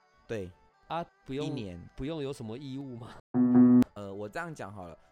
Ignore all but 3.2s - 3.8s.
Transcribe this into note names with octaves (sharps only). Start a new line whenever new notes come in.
B2
B2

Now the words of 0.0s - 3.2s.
对，啊，不用一年。不用有什么义务吗？